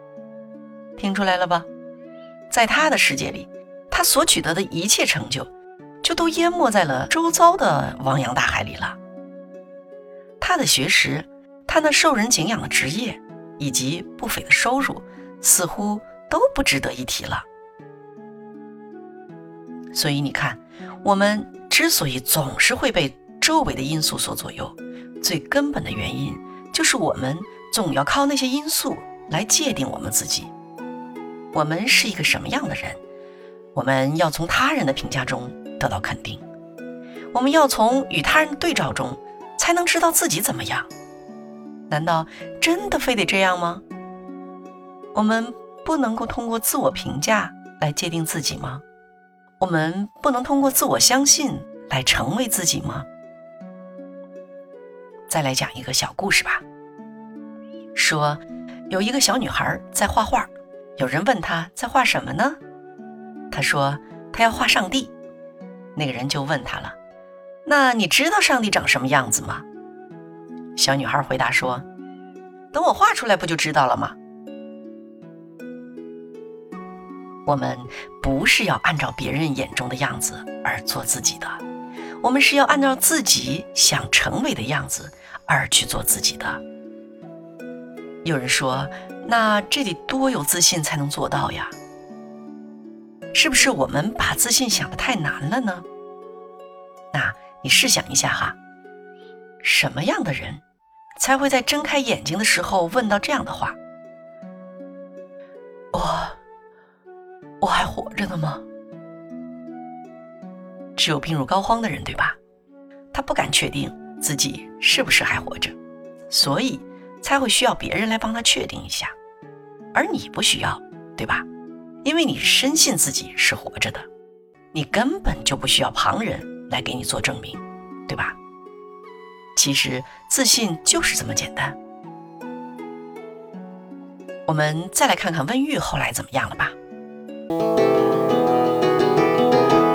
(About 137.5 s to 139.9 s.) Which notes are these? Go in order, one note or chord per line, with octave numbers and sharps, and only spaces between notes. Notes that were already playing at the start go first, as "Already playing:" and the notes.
Already playing: E3
A3
C3 G4 A4
E3 A3
E3
G#3 B3
B2
G#3 B3
D#3 F#4 G#4
G3 B3 F#4 G#4
E3 G4 A4
G#3 B3
C3 G#4 A#4
E3 G#3 B3 A4 B4